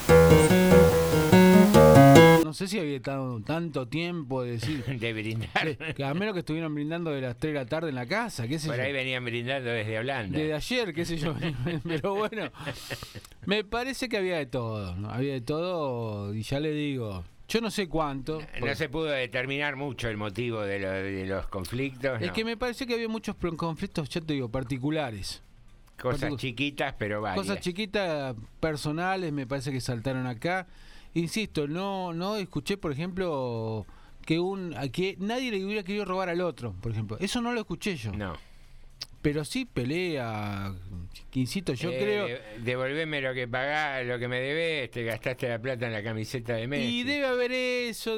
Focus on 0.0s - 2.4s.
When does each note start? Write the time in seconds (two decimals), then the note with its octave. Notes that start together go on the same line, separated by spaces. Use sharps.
0.09 E2
0.30 D#3
0.50 F#3
0.71 E2
0.92 E2
1.12 D#3
1.32 F#3
1.53 G#3
1.74 D#2
1.95 C#3
2.15 E3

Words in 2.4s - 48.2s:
No sé si había estado tanto tiempo de decir. de brindar. Que a menos que estuvieran brindando de las 3 de la tarde en la casa, qué sé Por yo. ahí venían brindando desde Holanda. Desde ayer, qué sé yo. Pero bueno, me parece que había de todo. ¿no? Había de todo, y ya le digo, yo no sé cuánto. No se pudo determinar mucho el motivo de, lo- de los conflictos. Es no. que me parece que había muchos conflictos, ya te digo, particulares. Cosas chiquitas, pero varias. Cosas chiquitas, personales, me parece que saltaron acá. Insisto, no, no escuché, por ejemplo, que un que nadie le hubiera querido robar al otro, por ejemplo. Eso no lo escuché yo. No. Pero sí pelea, insisto, yo Eh, creo... de- devolveme lo que pagás, lo que me debes, te gastaste la plata en la camiseta de Messi. Y debe haber eso,